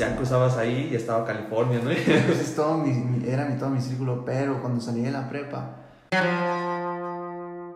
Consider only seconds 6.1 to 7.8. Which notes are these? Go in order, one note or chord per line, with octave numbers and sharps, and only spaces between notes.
F#3
F3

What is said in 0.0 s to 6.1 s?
Ya cruzabas ahí y estaba California, ¿no? Entonces todo mi, era mi, todo mi círculo, pero cuando salí de la prepa,